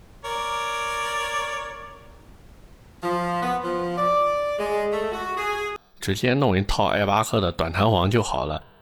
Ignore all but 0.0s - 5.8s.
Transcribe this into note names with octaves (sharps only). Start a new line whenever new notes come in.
A#4 C#5 D5
F3
B3
F3
D5
G#3
A3
F#4
G#4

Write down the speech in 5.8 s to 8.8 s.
直接弄一套艾巴赫的短弹簧就好了，